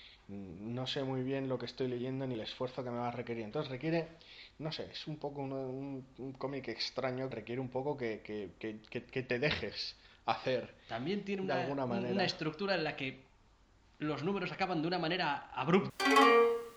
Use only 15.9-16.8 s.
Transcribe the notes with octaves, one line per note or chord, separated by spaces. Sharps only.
G4
C#4
A3
C#4
A#3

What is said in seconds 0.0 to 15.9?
no sé muy bien lo que estoy leyendo ni el esfuerzo que me va a requerir. Entonces requiere, no sé, es un poco un, un- un cómic extraño requiere un poco que, que, que, que- te dejes hacer. También tiene de una, alguna manera. una estructura en la que los números acaban de una manera abrupta.